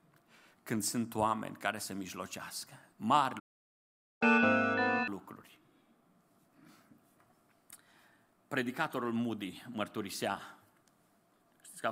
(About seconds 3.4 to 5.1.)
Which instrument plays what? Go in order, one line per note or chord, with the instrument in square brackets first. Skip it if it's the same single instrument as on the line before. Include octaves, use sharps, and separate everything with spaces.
[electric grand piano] A#3 [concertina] A4 D5 G5 [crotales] F#6 D#7 E7
[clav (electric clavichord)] G#2 C4 [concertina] E5
[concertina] B3 [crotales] A6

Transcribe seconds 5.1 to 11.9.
lucruri. Predicatorul Moody mărturisea, știți că a